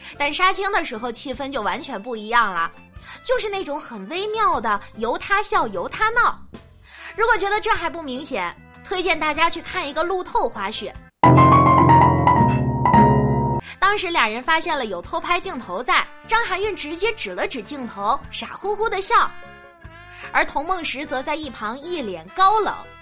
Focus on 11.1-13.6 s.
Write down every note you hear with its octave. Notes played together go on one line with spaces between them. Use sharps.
F2 C3 D#3 B5
C6
C#6
C6
F2 C3 D#3 B5
A#5
B5
B5
C#2 B2 G#3 A#5
B5
C#2 B2 G#3 A#5